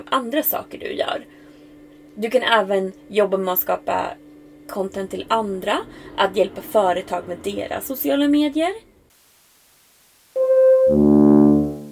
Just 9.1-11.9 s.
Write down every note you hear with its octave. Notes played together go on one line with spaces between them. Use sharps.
C5
D2